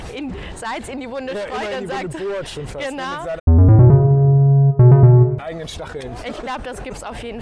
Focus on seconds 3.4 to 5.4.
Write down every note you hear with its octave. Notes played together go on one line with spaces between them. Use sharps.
E2
F#2
A2
B2
C#3
B2
C#3
B2